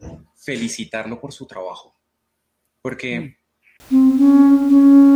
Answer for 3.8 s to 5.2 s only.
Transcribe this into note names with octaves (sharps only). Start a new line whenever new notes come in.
C4
C#4
C#4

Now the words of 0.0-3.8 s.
felicitarlo por su trabajo. Porque mm.